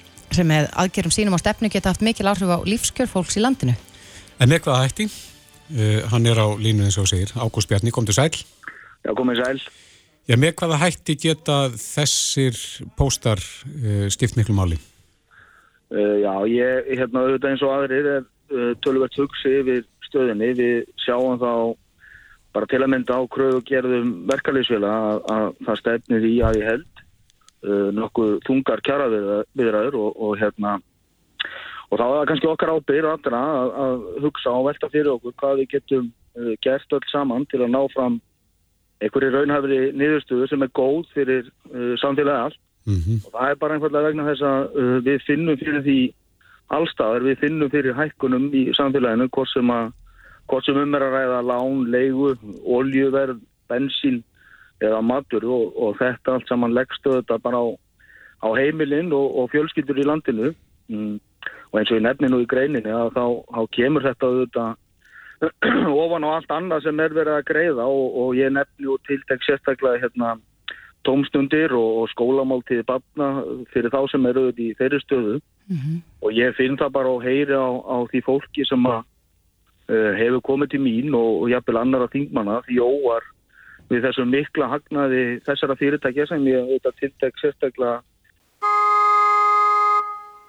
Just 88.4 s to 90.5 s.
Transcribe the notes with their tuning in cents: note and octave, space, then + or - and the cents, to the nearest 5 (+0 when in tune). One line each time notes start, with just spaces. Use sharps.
G#4 +0 C6 +5